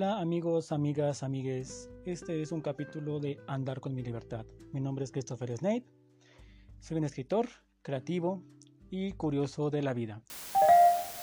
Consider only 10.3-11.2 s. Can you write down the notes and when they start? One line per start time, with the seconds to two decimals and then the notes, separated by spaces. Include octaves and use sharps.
10.55 G5
10.62 D#5
10.69 F5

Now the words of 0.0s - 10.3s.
Hola amigos, amigas, amigues. Este es un capítulo de Andar con mi libertad. Mi nombre es Christopher Snape. Soy un escritor, creativo y curioso de la vida.